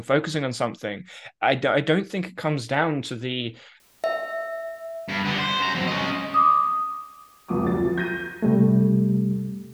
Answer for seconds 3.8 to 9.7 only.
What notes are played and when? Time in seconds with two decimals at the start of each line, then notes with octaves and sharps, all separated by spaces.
4.04 E5
5.09 G2
5.26 D3 B3
5.39 C5
5.60 F#2 A#5
5.75 F#3 C4
5.87 C#4 D#5
6.34 D6 D#6
7.48 F1 C#2 C4 D6 D#6
7.64 D2 F#3 A6
7.75 F3
7.98 G6 A#6 D#7
8.42 C3 G3 A3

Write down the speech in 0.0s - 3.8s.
focusing on something, I d- I don't think it comes down to the